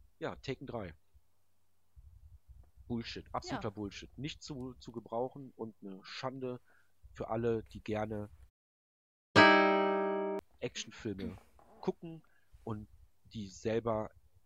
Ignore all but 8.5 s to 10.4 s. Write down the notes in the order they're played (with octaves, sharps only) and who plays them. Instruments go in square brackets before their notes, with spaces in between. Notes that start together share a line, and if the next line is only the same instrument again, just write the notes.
[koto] G3 D#4 E4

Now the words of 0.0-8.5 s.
ja, Taken 3. Bullshit, absoluter Ja. Bullshit. Nicht zu, zu gebrauchen und eine Schande für alle, die gerne